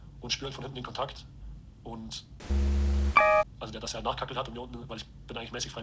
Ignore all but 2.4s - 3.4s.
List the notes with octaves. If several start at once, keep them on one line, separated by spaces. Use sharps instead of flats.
C#2
D#5 G#5 D6